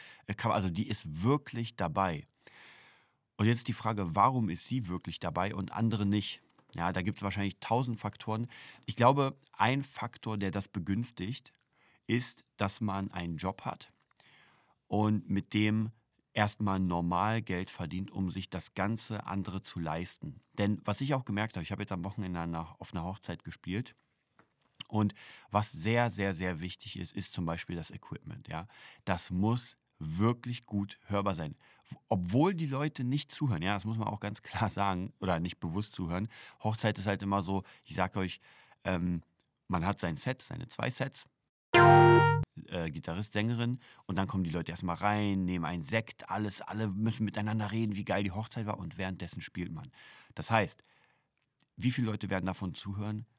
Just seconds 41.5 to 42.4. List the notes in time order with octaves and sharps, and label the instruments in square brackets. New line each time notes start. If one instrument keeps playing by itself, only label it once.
[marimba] G#2 D3 [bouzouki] G3 A3 G5 [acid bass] F4 [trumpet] A#4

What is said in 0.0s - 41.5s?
äh, also die ist wirklich dabei. Und jetzt ist die Frage, warum ist sie wirklich dabei und andere nicht? Ja, da gibt es wahrscheinlich tausend Faktoren. Ich glaube, ein Faktor, der das begünstigt, ist, dass man einen Job hat und mit dem erstmal normal Geld verdient, um sich das ganze andere zu leisten. Denn was ich auch gemerkt habe, ich habe jetzt am Wochenende auf einer Hochzeit gespielt und was sehr, sehr, sehr wichtig ist, ist zum Beispiel das Equipment. Ja, das muss wirklich gut hörbar sein. Obwohl die Leute nicht zuhören, ja, das muss man auch ganz klar sagen, oder nicht bewusst zuhören. Hochzeit ist halt immer so, ich sage euch, ähm, man hat sein Set, seine zwei Sets,